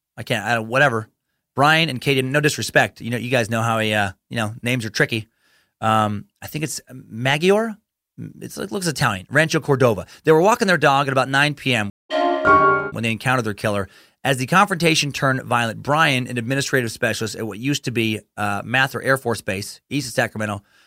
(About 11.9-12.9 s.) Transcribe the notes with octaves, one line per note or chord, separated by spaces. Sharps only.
C#4 D4 F4 D#5
D3 G#3 C#4 G4 G#4 C#6 F6